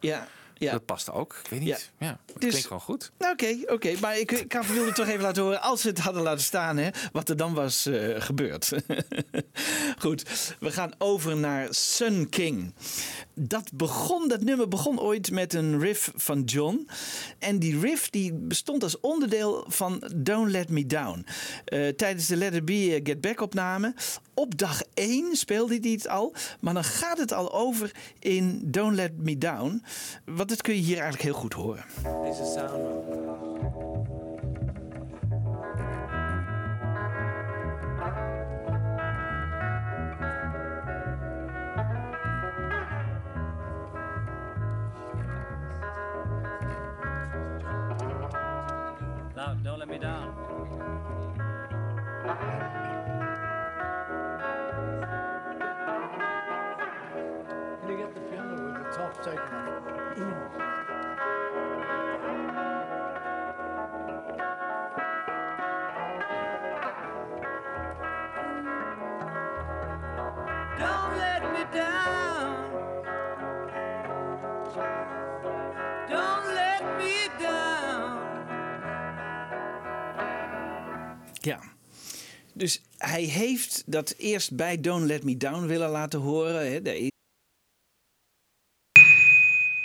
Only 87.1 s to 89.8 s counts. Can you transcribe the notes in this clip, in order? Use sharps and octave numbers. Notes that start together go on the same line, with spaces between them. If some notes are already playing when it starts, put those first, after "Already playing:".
D#7